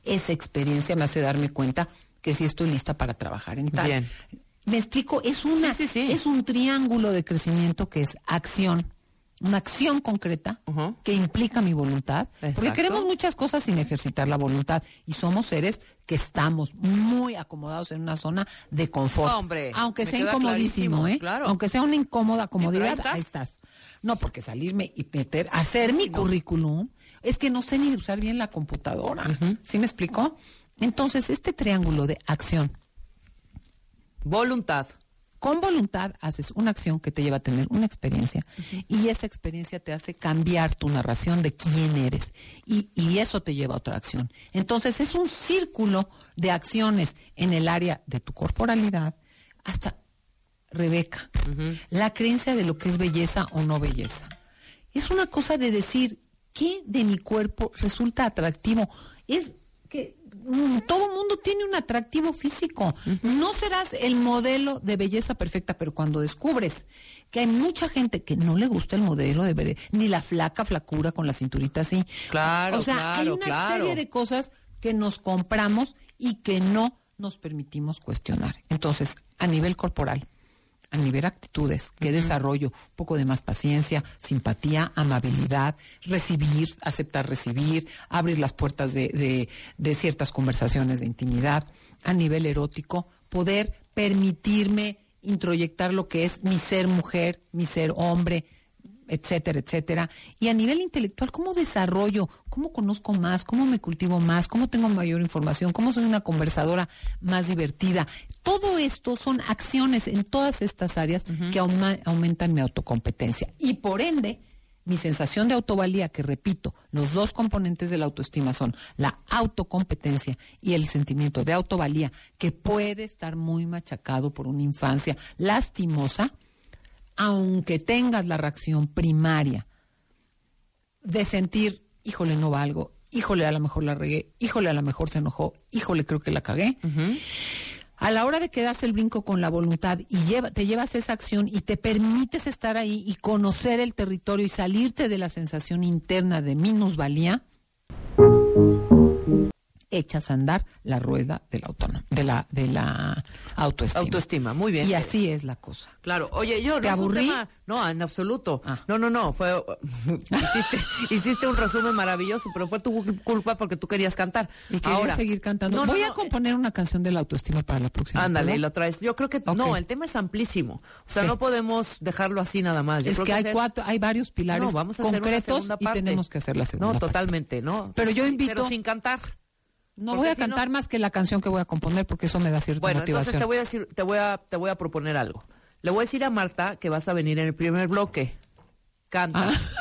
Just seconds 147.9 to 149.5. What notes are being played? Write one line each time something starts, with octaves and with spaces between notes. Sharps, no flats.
A#1 G#4
G#2 D#3 G#3
D#2
D#3 G3